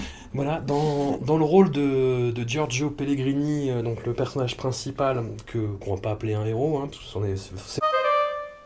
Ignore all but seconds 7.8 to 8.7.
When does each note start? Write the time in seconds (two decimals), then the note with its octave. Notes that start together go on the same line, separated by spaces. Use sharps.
7.82 D#5
7.93 C5
8.04 D5